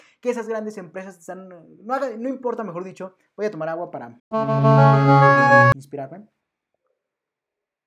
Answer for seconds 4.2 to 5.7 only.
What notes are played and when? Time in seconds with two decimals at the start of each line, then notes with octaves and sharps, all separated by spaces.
4.32 C#3 A3
4.47 A3
4.63 A3
4.77 C#4
4.93 G#4
5.07 C#4
5.21 B2 C#5
5.37 G#5
5.51 C#5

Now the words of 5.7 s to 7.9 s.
inspirarme.